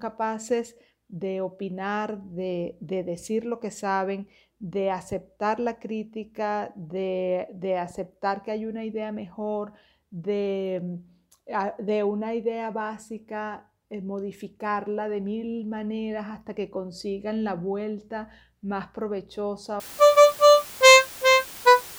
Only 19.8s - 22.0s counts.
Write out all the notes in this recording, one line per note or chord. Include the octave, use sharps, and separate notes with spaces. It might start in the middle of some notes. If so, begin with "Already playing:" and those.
D5
D5
D5
C5
C5
B4